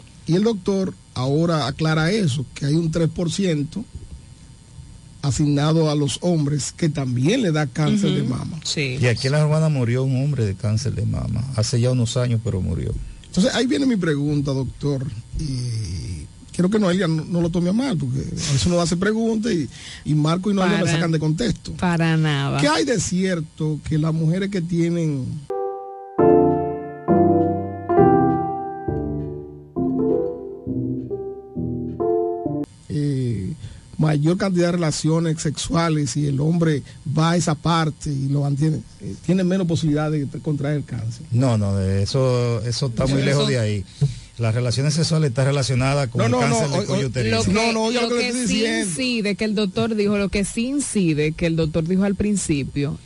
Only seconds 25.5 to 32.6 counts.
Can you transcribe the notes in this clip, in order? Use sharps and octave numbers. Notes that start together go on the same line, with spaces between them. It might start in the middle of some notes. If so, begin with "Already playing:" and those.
Already playing: G4 B4
F2 D3 F4 A4
G2 E3 F4
F4
E2 C3 E3 G4
D2 D3
C2 C3 E3 F4
F4
F4 A4
G4 B4
C2 B2
G4
E2 B2
F4 A4
D3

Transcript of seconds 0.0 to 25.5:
Y el doctor ahora aclara eso, que hay un 3% asignado a los hombres que también le da cáncer de mama. Sí. Y aquí en la hermana murió un hombre de cáncer de mama, hace ya unos años, pero murió. Entonces ahí viene mi pregunta, doctor. Y quiero que Noelia no, no lo tome a mal, porque a veces uno hace preguntas y, y Marco y Noelia me Para- sacan de contexto. Para nada. ¿Qué hay de cierto que las mujeres que tienen